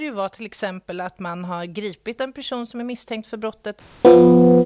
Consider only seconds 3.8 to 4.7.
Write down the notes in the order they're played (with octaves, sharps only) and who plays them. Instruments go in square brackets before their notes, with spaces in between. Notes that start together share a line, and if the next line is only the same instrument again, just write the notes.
[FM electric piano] F3 B3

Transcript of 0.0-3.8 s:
det ju vara till exempel att man har gripit en person som är misstänkt för brottet